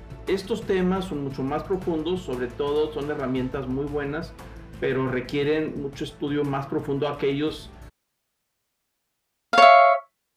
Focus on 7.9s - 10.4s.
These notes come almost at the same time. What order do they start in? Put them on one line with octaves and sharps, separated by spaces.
F5 C#5 E5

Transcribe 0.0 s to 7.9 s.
Estos temas son mucho más profundos, sobre todo son herramientas muy buenas, pero requieren mucho estudio más profundo aquellos